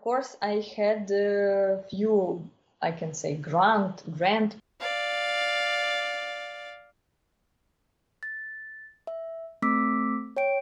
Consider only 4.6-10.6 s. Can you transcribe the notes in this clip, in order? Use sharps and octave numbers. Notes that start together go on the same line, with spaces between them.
D5 F5
A6
E5
A3 C4 D6 E6 B6
C#5 G5 D7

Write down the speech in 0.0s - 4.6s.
course, I had a few I can say grand grand